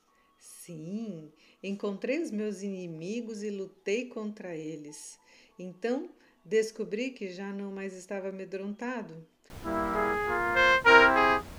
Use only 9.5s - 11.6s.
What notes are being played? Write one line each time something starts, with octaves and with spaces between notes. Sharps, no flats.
G3 A#3 E4
G#4
A#3 F4
C5
C4 E4 G4 A#4
G#4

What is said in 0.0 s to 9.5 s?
Sim, encontrei os meus inimigos e lutei contra eles. Então descobri que já não mais estava amedrontado.